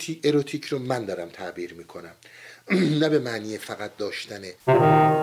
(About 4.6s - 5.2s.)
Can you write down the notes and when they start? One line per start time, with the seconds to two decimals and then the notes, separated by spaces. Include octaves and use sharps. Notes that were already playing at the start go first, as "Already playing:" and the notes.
4.68 C3
4.73 A#2
4.78 D#3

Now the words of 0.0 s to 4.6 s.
اروتیک رو من دارم تعبیر می‌کنم. نه به معنی فقط داشتن